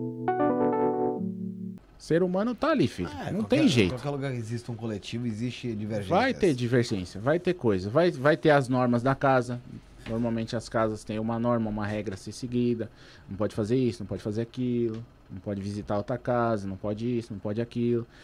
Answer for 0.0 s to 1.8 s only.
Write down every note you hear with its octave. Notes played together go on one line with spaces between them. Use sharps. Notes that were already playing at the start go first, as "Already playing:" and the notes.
Already playing: B2 B3 E4 A4
F#4 F#5
D4 D5
B3 B4
A4
A4
F#4
F#4
A2 F#3 A3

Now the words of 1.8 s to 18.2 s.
Ser humano tá ali, filho. É, não qualquer, tem jeito. Em qualquer lugar que existe um coletivo, existe divergência. Vai ter divergência, vai ter coisa. Vai, vai ter as normas da casa. Normalmente as casas têm uma norma, uma regra a ser seguida. Não pode fazer isso, não pode fazer aquilo. Não pode visitar outra casa, não pode isso, não pode aquilo.